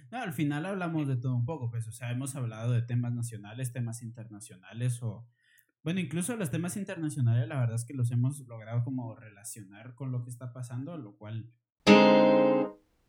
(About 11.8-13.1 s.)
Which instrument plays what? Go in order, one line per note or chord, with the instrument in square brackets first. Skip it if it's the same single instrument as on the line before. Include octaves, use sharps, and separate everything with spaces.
[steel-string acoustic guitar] D3 G#3 C4 D#4 C5